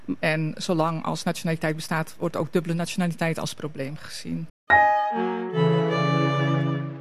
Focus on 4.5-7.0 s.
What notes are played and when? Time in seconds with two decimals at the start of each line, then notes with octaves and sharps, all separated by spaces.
4.70 D#5 G#5 A#6
5.14 F#3 A#3
5.52 C#3 E3 A4 B5
5.89 D5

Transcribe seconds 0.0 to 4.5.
En zolang als nationaliteit bestaat, wordt ook dubbele nationaliteit als probleem gezien.